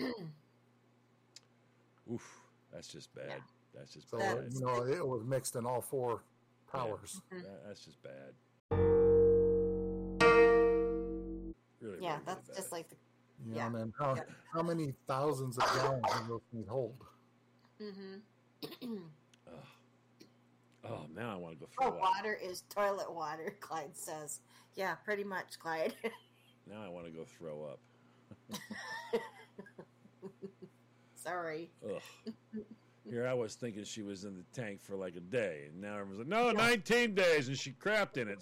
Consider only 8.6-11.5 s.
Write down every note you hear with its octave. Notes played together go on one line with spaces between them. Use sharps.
F#1 A#4 A5
A#3 E4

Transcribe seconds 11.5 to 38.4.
Really, yeah, really, that's really just like the. You Yeah. and then how how many thousands of gallons can those things hold? Mm-hmm. Oh, now I want to go Oh, throw up. water is toilet water. Clyde says, "Yeah, pretty much, Clyde." Now I want to go throw up. Sorry. Ugh. Here I was thinking she was in the tank for like a day, and now everyone's like, no, 19 days, and she crapped in it.